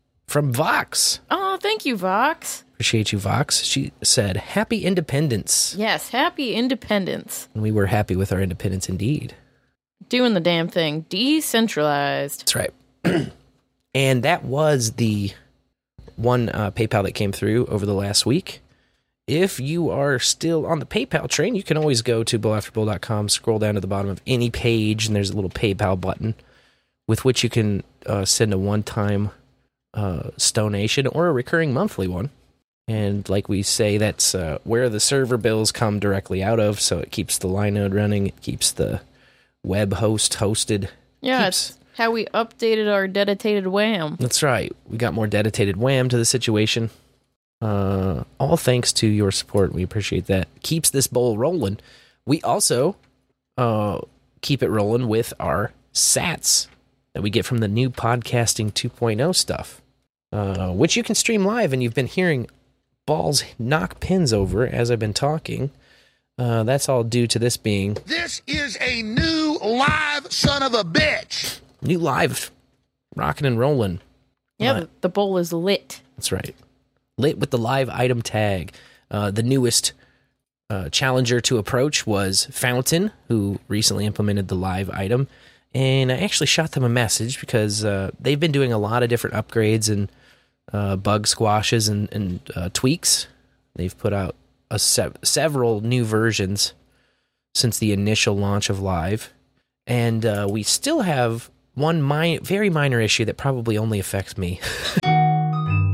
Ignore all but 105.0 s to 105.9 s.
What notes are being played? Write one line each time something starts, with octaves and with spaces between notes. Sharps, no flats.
D#3 A#3 F#4
D#6
G2 D#7 E7